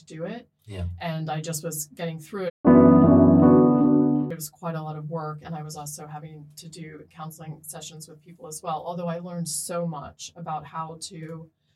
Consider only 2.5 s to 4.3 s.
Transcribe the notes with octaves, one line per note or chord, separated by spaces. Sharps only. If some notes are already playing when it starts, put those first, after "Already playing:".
F#2 E3 B3 D4 F#4
F#2 E3 B3 D4 F#4
D3 B3 D4 F#4
D3 B3 D4 F#4